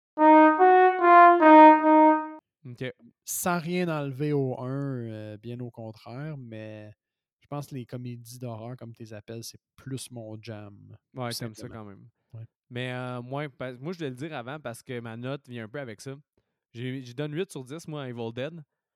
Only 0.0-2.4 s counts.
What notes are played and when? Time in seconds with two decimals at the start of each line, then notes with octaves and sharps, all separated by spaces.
0.18 D#4
0.59 F#4
1.00 F4
1.41 D#4
1.81 D#4